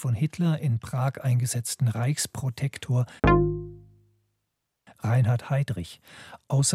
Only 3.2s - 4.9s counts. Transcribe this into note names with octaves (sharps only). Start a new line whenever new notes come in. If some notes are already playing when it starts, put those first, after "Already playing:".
G#1 F4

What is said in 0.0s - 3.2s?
von Hitler in Prag eingesetzten Reichsprotektor